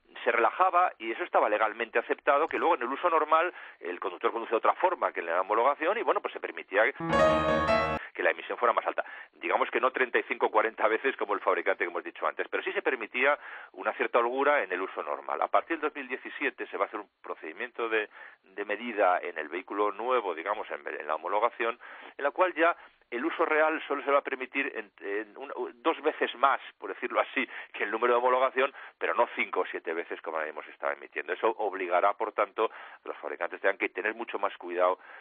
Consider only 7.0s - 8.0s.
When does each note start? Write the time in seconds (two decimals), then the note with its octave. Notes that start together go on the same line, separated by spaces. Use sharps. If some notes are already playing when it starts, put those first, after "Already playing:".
Already playing: E3
7.09 D#2 C#5
7.19 D#5
7.29 D#2
7.48 D#2 C#5
7.67 D#2 E5